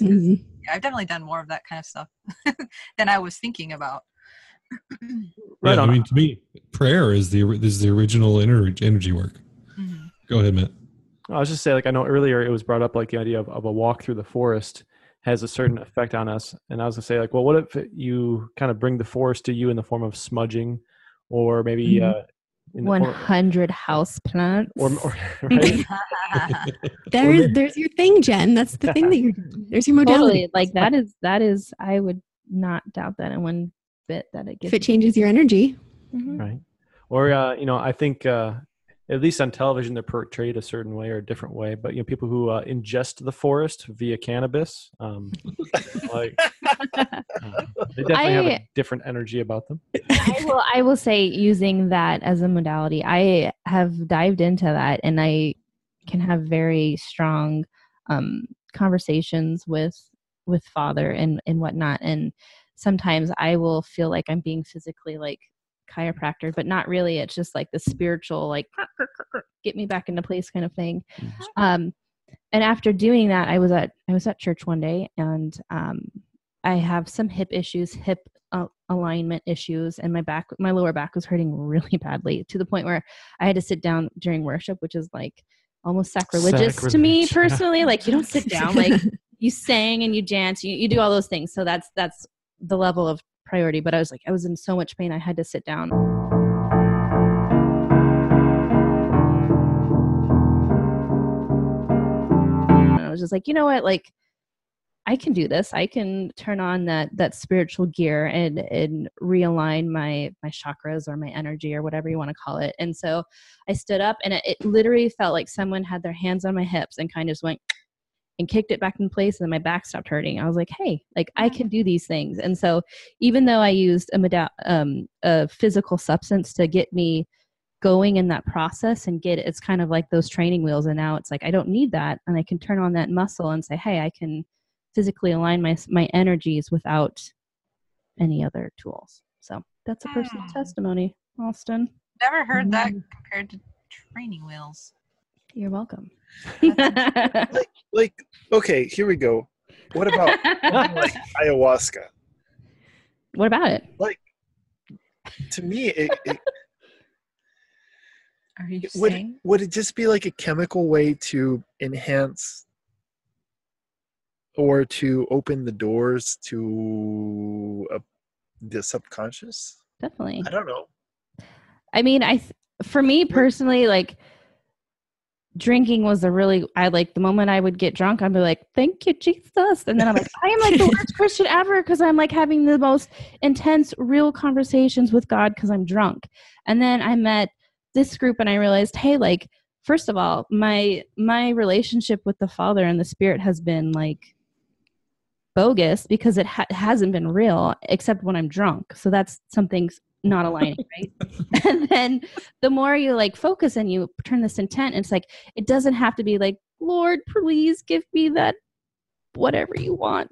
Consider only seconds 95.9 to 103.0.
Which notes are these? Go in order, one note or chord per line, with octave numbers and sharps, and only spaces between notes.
A#1 A2 F3
A#1 A2 F3
A#1 A2 F3
A#1 A2 F3
C#2 C#3 E3 A#3
C#2 C#3 E3 A#3
C#2 C#3 E3 A#3
C#2 C#3 E3 A#3
E1 E2 D3
E1 E2 D3
E1 E2 D3
E1 E2 D3
C#2 C#3 G3 A#3
C#2 C#3 G3 A#3
C#2 C#3 G3 A#3
C#2 C#3 G3 A#3
F2 D3 G3
F2 D3 G3